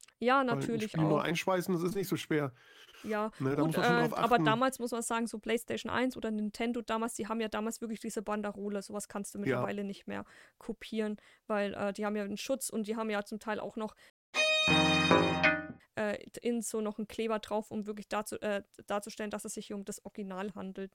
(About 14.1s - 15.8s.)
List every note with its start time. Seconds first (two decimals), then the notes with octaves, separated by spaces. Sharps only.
14.34 D#5 D#6
14.67 F2 D#3
15.11 G#1 E3
15.44 D4 D#4 D#5